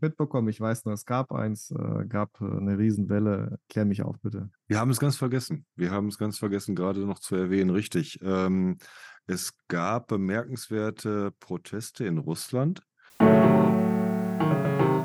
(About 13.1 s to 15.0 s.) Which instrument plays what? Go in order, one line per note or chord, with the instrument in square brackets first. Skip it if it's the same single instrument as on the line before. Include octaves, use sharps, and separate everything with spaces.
[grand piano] A2 F#3 A3 [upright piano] D#3
[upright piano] C#3
C3 D#3
D#3
C#3
C#3
C3 D#3